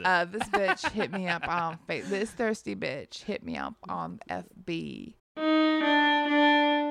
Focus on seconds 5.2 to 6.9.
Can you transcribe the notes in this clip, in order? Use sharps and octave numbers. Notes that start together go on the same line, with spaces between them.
D#4
D4
D4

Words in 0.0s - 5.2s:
it. Uh, this bitch hit me up on fa- this thirsty bitch hit me up on FB.